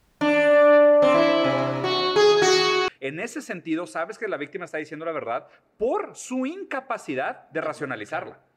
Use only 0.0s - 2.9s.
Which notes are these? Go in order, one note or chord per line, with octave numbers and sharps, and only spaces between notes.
D4
C4
E4
C3
F#4
G#4
F#4